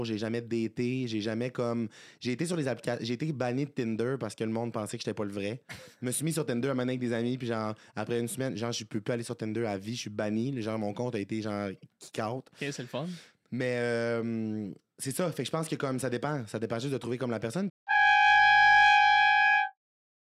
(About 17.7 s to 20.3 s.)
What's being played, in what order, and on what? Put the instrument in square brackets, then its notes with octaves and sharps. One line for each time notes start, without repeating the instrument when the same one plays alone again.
[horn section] G5 G#5